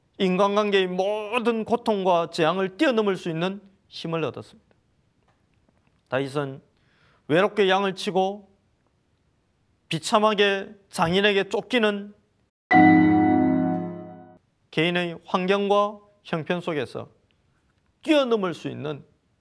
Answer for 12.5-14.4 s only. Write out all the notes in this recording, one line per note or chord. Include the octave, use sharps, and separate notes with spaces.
F2 G#2 F#5 B6